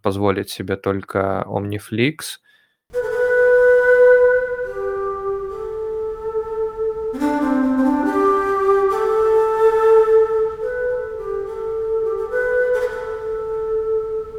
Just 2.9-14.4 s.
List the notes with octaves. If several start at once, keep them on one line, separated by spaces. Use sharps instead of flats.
B4
A4
B4
G4
A4
C4
D4
C4
C4
C4
D4
G4
A4
B4
A4
G4
A4
G4
A4
B4
A4
B4
A4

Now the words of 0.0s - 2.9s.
позволить себе только Omniflix,